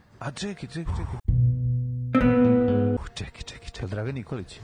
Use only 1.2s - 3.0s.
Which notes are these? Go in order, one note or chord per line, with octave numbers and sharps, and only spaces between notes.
B2
C4
A#2 B3
A2
G#2